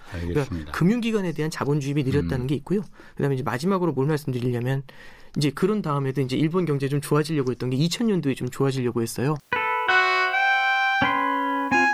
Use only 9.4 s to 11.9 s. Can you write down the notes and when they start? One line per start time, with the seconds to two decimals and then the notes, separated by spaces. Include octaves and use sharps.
9.53 A4 B4
9.88 F#4 C5 E5 F#5
10.33 G5
11.02 C#4 B4 C6
11.72 C4 F4 G#5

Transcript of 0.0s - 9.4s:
알겠습니다. 그러니까 금융기관에 대한 자본 주입이 느렸다는 음. 게 있고요. 그다음에 이제 마지막으로 뭘 말씀드리려면 이제 그런 다음에도 이제 일본 경제 좀 좋아지려고 했던 게 2000년도에 좀 좋아지려고 했어요.